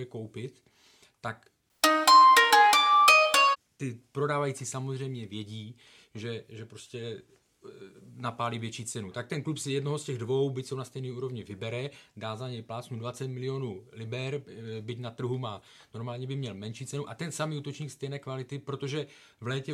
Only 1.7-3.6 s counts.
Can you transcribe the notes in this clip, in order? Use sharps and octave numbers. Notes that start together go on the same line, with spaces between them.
D#4
C6
A#4
G#4
D6
D#5
C#5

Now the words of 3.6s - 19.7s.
ty prodávající samozřejmě vědí, že, že prostě e, napálí větší cenu. Tak ten klub si jednoho z těch dvou, byť jsou na stejné úrovni, vybere, dá za něj plácnu 20 milionů liber, e, byť na trhu má, normálně by měl menší cenu a ten samý útočník stejné kvality, protože v létě